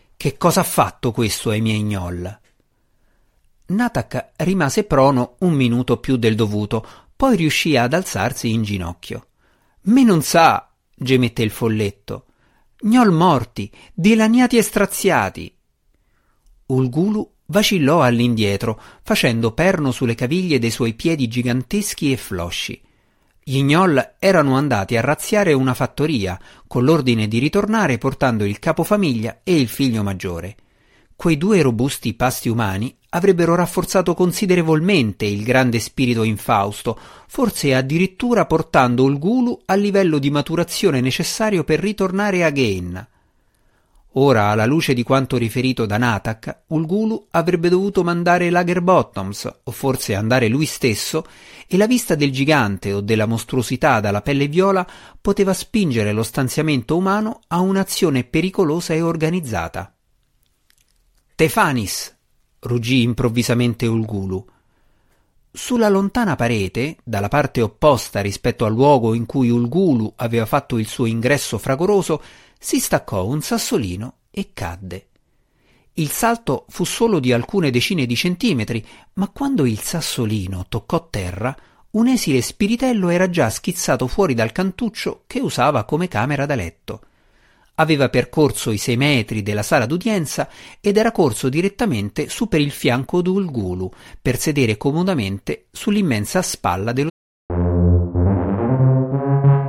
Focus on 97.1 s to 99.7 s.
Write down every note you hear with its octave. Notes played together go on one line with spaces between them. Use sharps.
F2
F2
G2
F2
G2
A#2
C3
C3
C#3
C#3